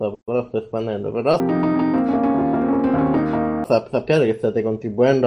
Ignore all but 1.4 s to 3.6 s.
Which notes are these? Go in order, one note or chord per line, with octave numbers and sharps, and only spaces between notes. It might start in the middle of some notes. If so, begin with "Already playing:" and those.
Already playing: F2 C3 F3 G4 A#4
D#4
F2
D#4
F2
D#4
A#3 C4
C#4
A#3
C#4
D#2 F4
A#3 F4
C4
C#4
A#3
C4
D#2 C#4
A#3 D#4
A#3 D#4